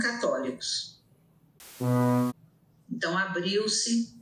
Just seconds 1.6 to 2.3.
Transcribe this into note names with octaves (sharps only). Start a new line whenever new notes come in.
B2